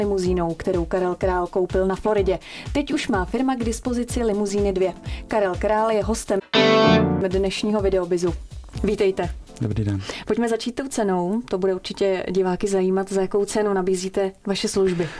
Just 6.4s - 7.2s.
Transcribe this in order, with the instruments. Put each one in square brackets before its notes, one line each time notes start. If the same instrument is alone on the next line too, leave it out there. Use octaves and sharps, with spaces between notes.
[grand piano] D3 G3 B3 [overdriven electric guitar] A3
[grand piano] F2 D3 F#3 A#3 D4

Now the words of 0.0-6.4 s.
limuzínou, kterou Karel Král koupil na Floridě. Teď už má firma k dispozici limuzíny dvě. Karel Král je hostem